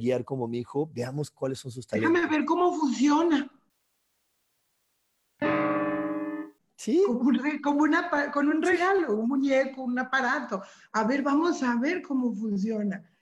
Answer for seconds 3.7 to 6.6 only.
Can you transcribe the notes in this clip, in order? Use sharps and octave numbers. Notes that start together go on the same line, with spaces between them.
D4 D#4 G#4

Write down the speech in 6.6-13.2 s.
Sí. Como, como una, con un regalo, un muñeco, un aparato. A ver, vamos a ver cómo funciona.